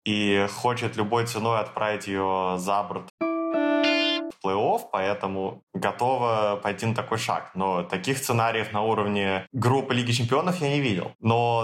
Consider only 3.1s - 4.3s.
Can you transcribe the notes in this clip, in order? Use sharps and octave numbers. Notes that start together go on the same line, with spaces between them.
E4 D6
D4 E5
F4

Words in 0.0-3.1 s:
и хочет любой ценой отправить ее за борт